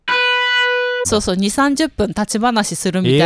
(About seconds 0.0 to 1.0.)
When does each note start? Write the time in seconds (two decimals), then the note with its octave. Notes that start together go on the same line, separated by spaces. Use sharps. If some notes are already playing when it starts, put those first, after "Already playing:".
0.09 B4